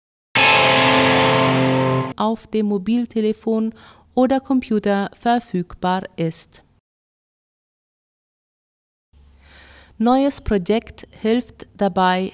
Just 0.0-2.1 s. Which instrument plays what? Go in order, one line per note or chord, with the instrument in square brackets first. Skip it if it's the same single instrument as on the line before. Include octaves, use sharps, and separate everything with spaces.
[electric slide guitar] C3 C4 A4 C#5 G#5 A5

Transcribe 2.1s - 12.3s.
auf dem Mobiltelefon oder Computer verfügbar ist Neues Projekt hilft dabei,